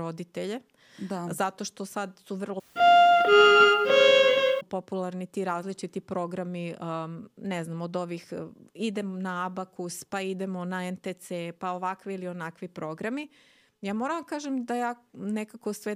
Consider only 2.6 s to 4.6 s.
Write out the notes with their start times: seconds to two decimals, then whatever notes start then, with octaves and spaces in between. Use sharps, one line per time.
2.78 F5
3.27 G#4 F6
3.87 C5 C#5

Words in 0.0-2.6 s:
roditelje, Da. Zato što sad su vrlo